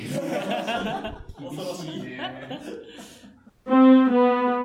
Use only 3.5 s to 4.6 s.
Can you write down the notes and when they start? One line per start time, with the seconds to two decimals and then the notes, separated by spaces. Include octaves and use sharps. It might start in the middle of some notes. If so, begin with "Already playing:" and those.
3.68 C4
4.12 B3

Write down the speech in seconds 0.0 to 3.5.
恐ろしい。ね。